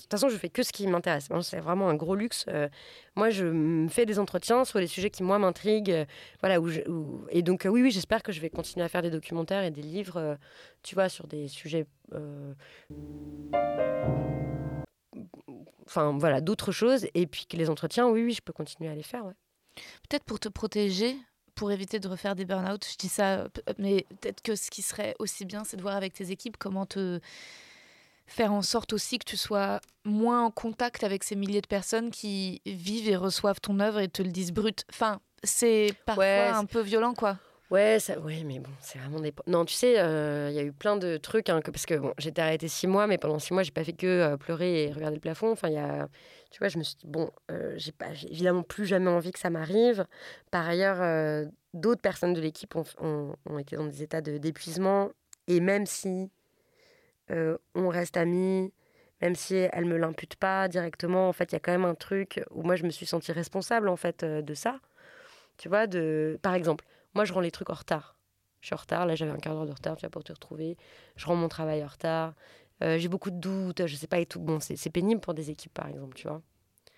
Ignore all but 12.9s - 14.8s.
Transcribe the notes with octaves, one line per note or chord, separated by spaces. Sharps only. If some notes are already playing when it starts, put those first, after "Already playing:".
Already playing: D#2 D3
D5 F5
C5 D#5
D2 C3 D#3